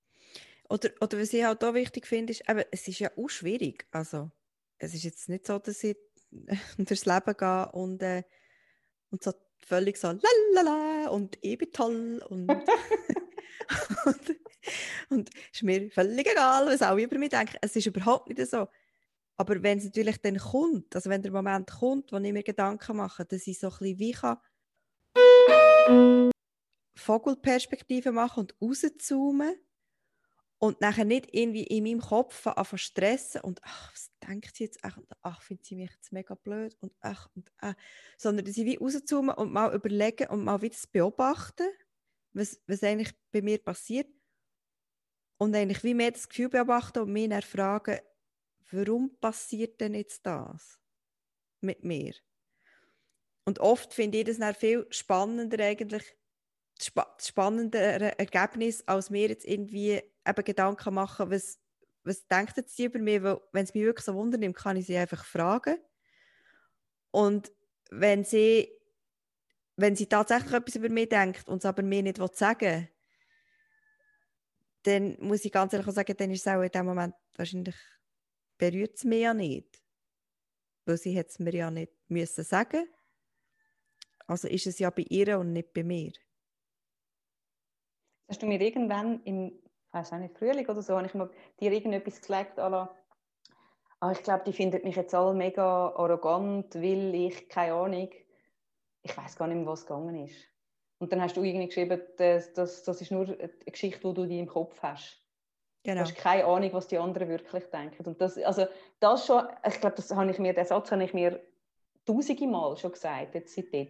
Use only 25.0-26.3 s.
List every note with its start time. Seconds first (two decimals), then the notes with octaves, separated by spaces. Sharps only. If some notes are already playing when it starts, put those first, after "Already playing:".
25.16 B4
25.48 D#5
25.88 B3